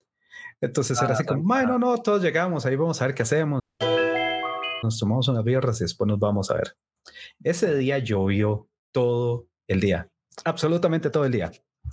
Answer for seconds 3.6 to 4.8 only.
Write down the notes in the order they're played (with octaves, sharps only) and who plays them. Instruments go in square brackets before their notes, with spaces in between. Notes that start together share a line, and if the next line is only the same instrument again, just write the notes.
[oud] E4 G4 B4 [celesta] G7
[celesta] G#6 E7
F#5 C7 G7
C#6 D#6
C7 D#7 F#7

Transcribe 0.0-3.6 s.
Entonces era Ah, así como, bueno, no, todos llegamos, ahí vamos a ver qué hacemos,